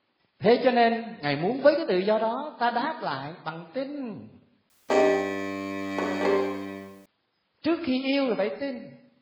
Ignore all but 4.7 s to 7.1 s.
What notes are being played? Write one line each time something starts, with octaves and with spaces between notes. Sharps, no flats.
G2 D#4 G4 G5
F#3
G3 B4 C5